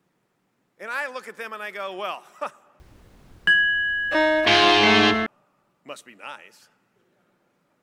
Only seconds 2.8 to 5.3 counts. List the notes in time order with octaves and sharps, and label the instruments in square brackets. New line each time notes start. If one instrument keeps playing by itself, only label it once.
[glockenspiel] G#6 F#7
[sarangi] D#4
[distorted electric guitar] G#2 [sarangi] F4
[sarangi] A3 [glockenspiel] C7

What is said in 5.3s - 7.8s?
must be nice.